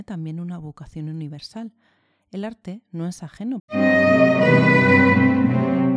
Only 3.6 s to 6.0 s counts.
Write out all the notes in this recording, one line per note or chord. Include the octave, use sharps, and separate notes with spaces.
G2 F#3 C4 D#5
C3 F#3 A3
E2 C3 D#3 G3 B4
G2 F#3 C4
B2 A3 C4
C3 F#3 C4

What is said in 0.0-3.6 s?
también una vocación universal. El arte no es ajeno